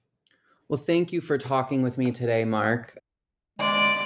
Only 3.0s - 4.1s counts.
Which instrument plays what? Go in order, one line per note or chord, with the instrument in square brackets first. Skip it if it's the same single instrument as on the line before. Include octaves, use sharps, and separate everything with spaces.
[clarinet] G#3 [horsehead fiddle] D5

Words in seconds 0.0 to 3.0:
Well, thank you for talking with me today, Marc.